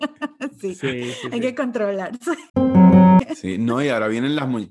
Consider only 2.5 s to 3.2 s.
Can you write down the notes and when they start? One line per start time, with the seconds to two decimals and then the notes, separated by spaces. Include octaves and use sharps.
2.56 C4
2.74 F#3
2.92 F#3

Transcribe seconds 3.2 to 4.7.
Sí, no, y ahora vienen las muñecas.